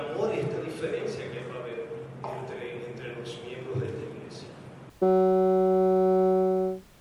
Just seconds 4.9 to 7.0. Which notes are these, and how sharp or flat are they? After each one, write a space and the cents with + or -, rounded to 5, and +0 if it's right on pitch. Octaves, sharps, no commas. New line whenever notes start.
F#3 +20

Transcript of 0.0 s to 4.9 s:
amor y esta diferencia que va a haber entre, entre los miembros de esta iglesia.